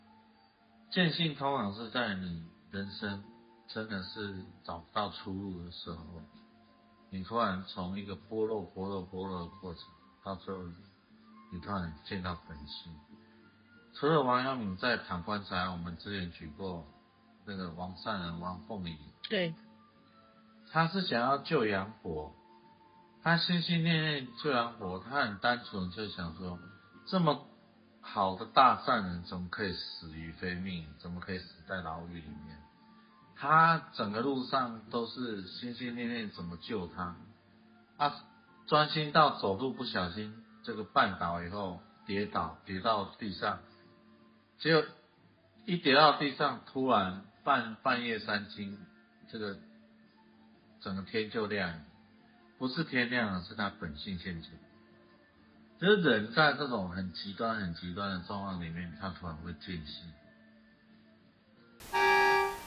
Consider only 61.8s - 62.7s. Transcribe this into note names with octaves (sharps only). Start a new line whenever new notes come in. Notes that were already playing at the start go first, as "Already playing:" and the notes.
G4 G#5 A#5